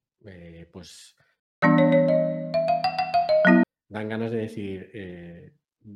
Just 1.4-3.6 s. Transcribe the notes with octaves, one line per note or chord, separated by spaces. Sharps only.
E3 G3 B3 D4 D5
C#5
C#5
D#5
E5
F5
F#5
F#5
F5
D#5
F#3 B3 E4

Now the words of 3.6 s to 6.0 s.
dan ganas de decir eh,